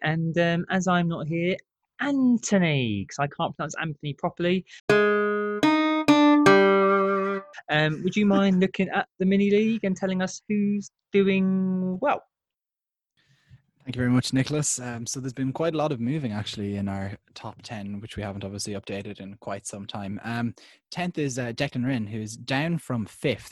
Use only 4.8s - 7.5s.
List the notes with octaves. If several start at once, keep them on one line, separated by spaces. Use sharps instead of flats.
G#3
D#4
D4
G3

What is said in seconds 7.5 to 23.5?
Um, would you mind looking at the mini league and telling us who's doing well? Thank you very much, Nicholas. Um, so there's been quite a lot of moving actually in our top 10, which we haven't obviously updated in quite some time. Um, 10th is uh, Declan Rinn, who's down from 5th.